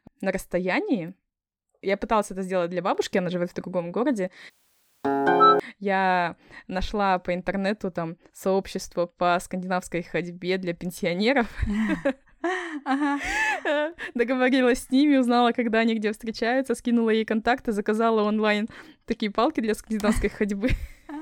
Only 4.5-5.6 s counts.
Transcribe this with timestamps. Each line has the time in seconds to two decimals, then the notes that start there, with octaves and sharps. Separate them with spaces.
5.05 C#3
5.26 F3 F#5 G5
5.40 E6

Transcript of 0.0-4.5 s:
на расстоянии. Я пыталась это сделать для бабушки, она живет в другом городе.